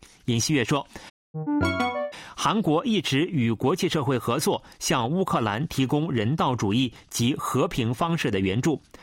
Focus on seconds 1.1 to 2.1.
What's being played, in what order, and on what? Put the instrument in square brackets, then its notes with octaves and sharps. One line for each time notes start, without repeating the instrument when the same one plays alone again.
[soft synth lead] D#3
D4
[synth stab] F#2 E4 C#6 [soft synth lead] F6
[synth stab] B3 C#6
[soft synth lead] D5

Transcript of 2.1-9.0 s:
：“韩国一直与国际社会合作，向乌克兰提供人道主义及和平方式的援助。